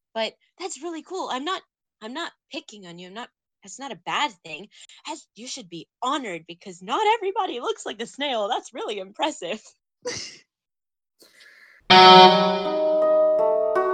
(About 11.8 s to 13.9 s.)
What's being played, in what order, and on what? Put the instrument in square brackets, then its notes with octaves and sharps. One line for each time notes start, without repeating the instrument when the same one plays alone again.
[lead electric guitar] F#3 [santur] D#5
[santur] G3
D#4
D#5
A3
F#4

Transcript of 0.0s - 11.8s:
But that's really cool. I'm not I'm not picking on you. I'm not that's not a bad thing. As you should be honored because not everybody looks like a snail. That's really impressive.